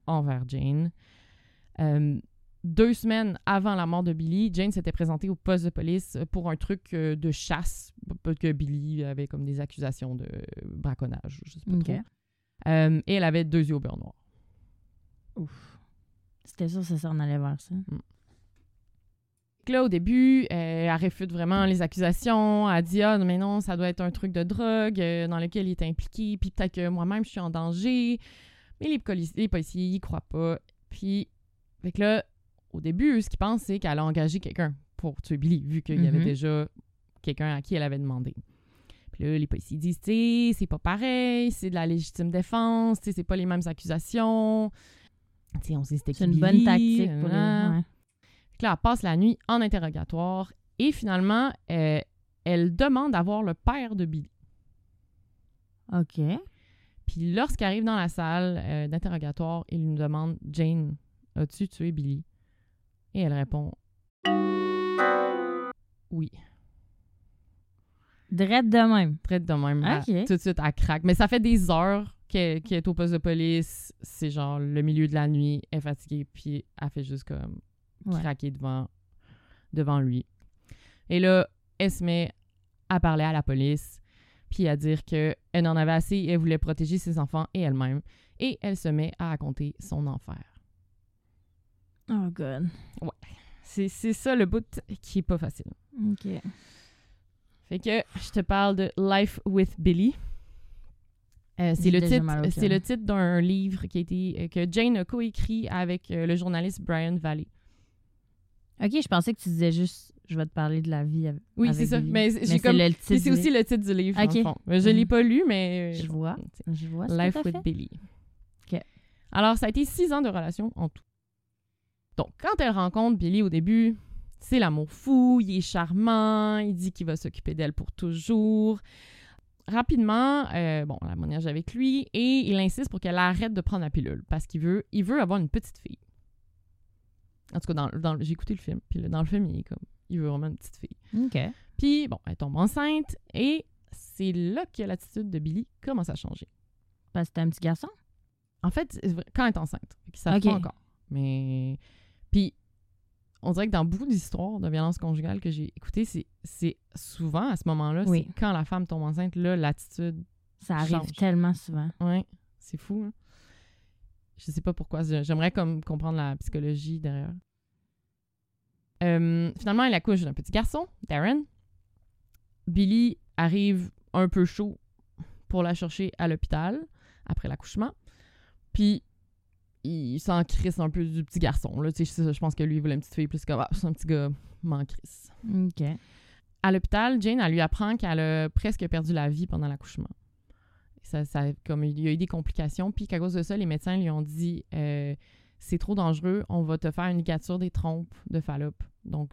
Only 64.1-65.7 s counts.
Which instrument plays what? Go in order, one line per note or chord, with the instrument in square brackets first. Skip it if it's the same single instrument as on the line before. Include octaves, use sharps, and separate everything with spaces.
[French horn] G2 [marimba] G3 D#4 F5 [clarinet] F#4
[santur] B3 C4 B4 [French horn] D5
[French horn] F4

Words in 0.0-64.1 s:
envers Jane. Euh, deux semaines avant la mort de Billy, Jane s'était présentée au poste de police pour un truc euh, de chasse, parce que Billy avait comme des accusations de braconnage, je sais pas trop. Euh, et elle avait deux yeux au beurre noir. Ouf. C'était sûr que ça en allait vers ça. Donc là, au début, euh, elle réfute vraiment les accusations. Elle dit Ah, mais non, ça doit être un truc de drogue euh, dans lequel il est impliqué. Puis peut-être que moi-même, je suis en danger. Mais les, poli- les policiers, ils croient pas. Puis, fait que là, au début, ce qu'ils pensent, c'est qu'elle a engagé quelqu'un pour tuer Billy, vu qu'il y avait Mhm. déjà quelqu'un à qui elle avait demandé. Puis là, les policiers disent Tu c'est pas pareil, c'est de la légitime défense, tu c'est pas les mêmes accusations. Tu sais, on sait c'était C'est une bonne tactique pour les. Ouais. Fait que là, elle passe la nuit en interrogatoire et finalement, euh, elle demande à voir le père de Billy. OK. Puis lorsqu'elle arrive dans la salle euh, d'interrogatoire, il lui demande Jane, as-tu tué Billy? Et elle répond